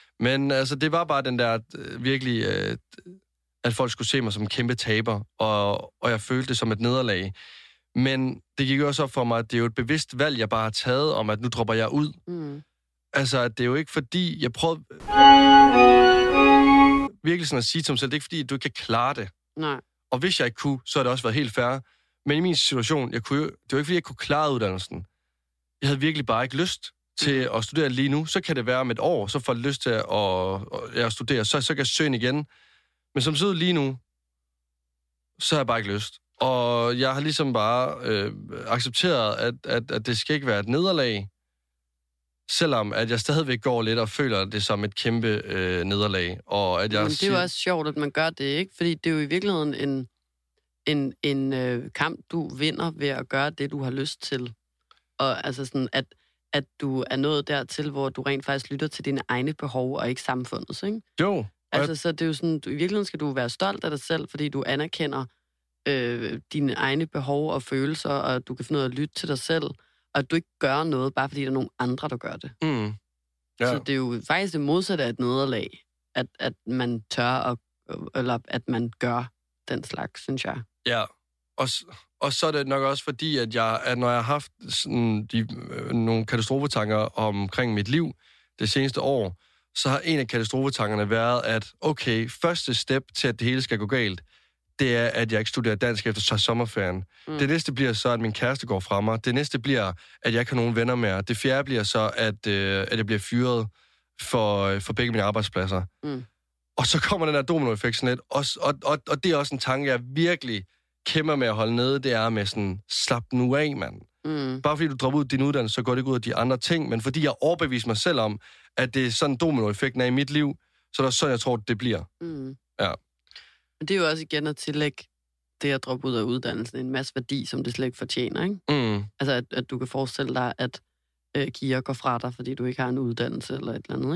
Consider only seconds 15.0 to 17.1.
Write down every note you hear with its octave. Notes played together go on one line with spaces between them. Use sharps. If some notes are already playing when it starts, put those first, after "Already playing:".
C#4 G#4 F#6
B3 F#4 D#6
F#6
C#4 G#4 D#6
C#6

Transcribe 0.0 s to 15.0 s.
Men altså, det var bare den der øh, virkelig, øh, at folk skulle se mig som en kæmpe taber, og, og jeg følte det som et nederlag. Men det gik også op for mig, at det er jo et bevidst valg, jeg bare har taget om, at nu dropper jeg ud. Mm. Altså, at det er jo ikke fordi, jeg prøvede